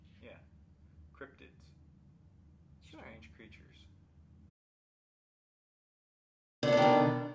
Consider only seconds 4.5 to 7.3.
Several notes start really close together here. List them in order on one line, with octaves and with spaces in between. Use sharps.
D3 B3 D4 D#3 B2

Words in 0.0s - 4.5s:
yeah, cryptids, Sure. strange creatures